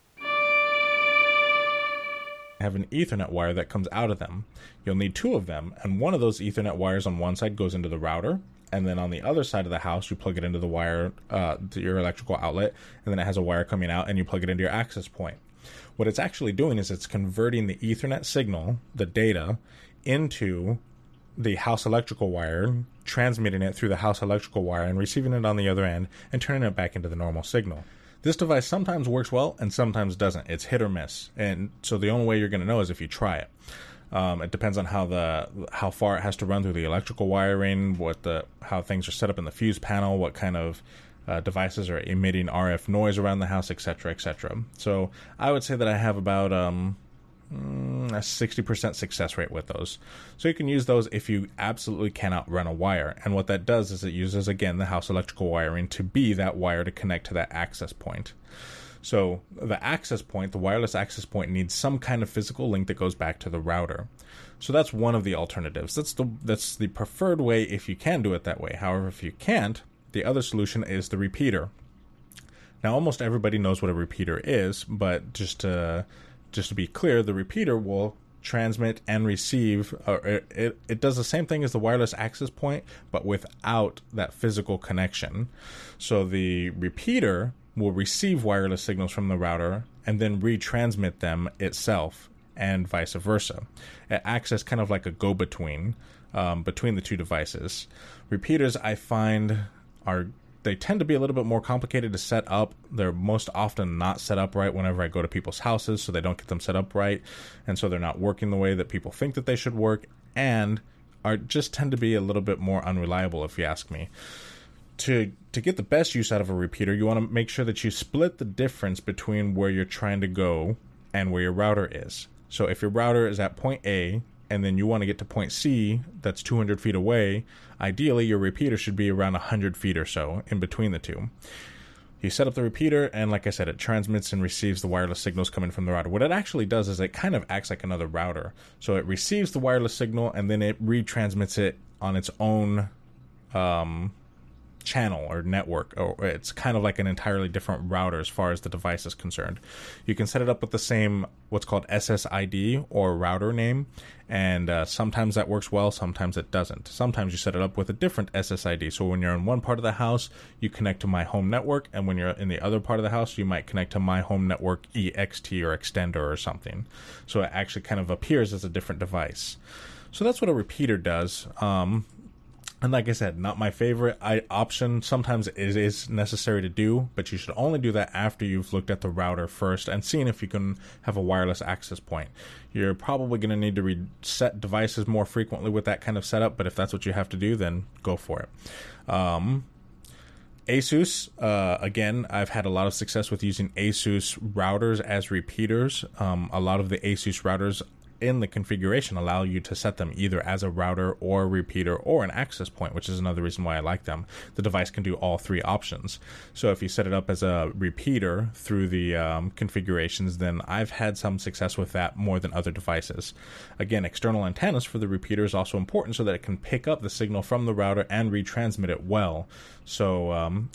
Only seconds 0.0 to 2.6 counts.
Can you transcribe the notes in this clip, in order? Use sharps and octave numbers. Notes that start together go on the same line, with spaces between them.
D5 D7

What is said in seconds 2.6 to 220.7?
have an Ethernet wire that comes out of them. You'll need two of them, and one of those Ethernet wires on one side goes into the router, and then on the other side of the house, you plug it into the wire, uh, to your electrical outlet, and then it has a wire coming out, and you plug it into your access point. What it's actually doing is it's converting the Ethernet signal, the data, into the house electrical wire, transmitting it through the house electrical wire, and receiving it on the other end, and turning it back into the normal signal. This device sometimes works well and sometimes doesn't. It's hit or miss, and so the only way you're going to know is if you try it. Um, it depends on how the how far it has to run through the electrical wiring, what the how things are set up in the fuse panel, what kind of uh, devices are emitting RF noise around the house, etc., etc. So I would say that I have about um, mm, a 60% success rate with those. So you can use those if you absolutely cannot run a wire. And what that does is it uses, again, the house electrical wiring to be that wire to connect to that access point. So the access point, the wireless access point needs some kind of physical link that goes back to the router. So that's one of the alternatives. That's the that's the preferred way if you can do it that way. However, if you can't, the other solution is the repeater. Now, almost everybody knows what a repeater is, but just to just to be clear, the repeater will transmit and receive. Uh, it it does the same thing as the wireless access point, but without that physical connection. So the repeater will receive wireless signals from the router and then retransmit them itself and vice versa. It acts as kind of like a go between um, between the two devices. Repeaters, I find, are they tend to be a little bit more complicated to set up. They're most often not set up right whenever I go to people's houses, so they don't get them set up right, and so they're not working the way that people think that they should work, and are just tend to be a little bit more unreliable, if you ask me. To to get the best use out of a repeater, you want to make sure that you split the difference between where you're trying to go and where your router is. So if your router is at point A and then you want to get to point C that's 200 feet away, ideally your repeater should be around 100 feet or so in between the two. You set up the repeater, and like I said, it transmits and receives the wireless signals coming from the router. What it actually does is it kind of acts like another router. So it receives the wireless signal and then it retransmits it on its own um, channel or network, or it's kind of like an entirely different router as far as the device is concerned. You can set it up with the same what's called SSID or router name, and uh, sometimes that works well, sometimes it doesn't. Sometimes you set it up with a different SSID. So when you're in one part of the house, you connect to my home network, and when you're in the other part of the house, you might connect to my home network EXT or extender or something. So it actually kind of appears as a different device. So that's what a repeater does. Um, and like I said, not my favorite I, option. Sometimes it is necessary to do, but you should only do that after you've looked at the router first and seen if you can have a wireless access point. You're probably going to need to reset devices more frequently with that kind of setup, but if that's what you have to do, then go for it. Um, Asus, uh, again, I've had a lot of success with using Asus routers as repeaters. Um, a lot of the Asus routers in the configuration allow you to set them either as a router or a repeater or an access point, which is another reason why I like them. The device can do all three options. So if you set it up as a repeater through the um, configurations, then I've had some success with that more than other devices. Again, external antennas for the repeater is also important so that it can pick up the signal from the router and retransmit it well. So um,